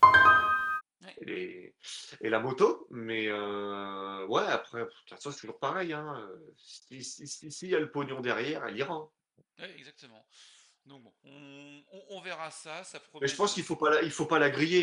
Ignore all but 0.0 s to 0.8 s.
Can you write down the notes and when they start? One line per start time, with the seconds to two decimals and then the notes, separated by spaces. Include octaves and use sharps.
0.03 C6
0.14 G6
0.25 D#6